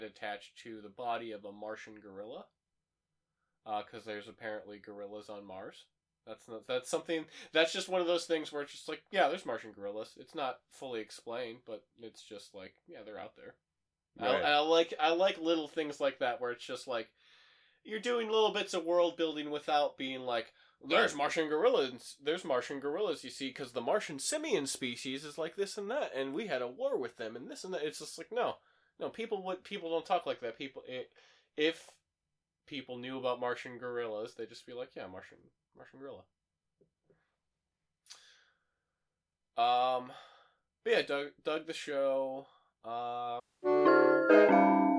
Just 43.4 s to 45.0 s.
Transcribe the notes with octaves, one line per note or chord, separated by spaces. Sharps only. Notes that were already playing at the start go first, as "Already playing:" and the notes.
D3 D4 F#4
E4 C5 F6
G#3 D#4 B4 E5
G3 C#4 D#4 F5